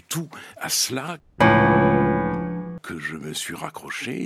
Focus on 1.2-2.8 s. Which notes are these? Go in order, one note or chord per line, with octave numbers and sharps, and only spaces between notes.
C#2 A2 E3 F3 D4 F#5